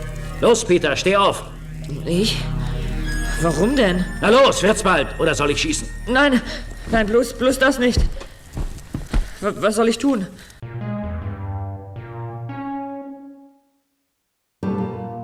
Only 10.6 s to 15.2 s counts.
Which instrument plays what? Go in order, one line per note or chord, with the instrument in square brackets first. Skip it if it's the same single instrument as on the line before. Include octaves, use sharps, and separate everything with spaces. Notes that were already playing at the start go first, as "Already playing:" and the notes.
[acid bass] A#2
G#3
E2
G2
A#2
C#4
[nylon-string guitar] B2 G3 G4 A4
A#2